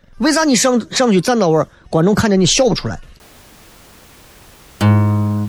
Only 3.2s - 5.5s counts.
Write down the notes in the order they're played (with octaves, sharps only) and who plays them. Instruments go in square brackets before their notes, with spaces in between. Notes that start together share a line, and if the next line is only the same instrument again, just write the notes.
[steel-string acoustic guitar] G#2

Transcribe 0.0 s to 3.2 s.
为啥你上上去站到位，观众看见你笑不出来？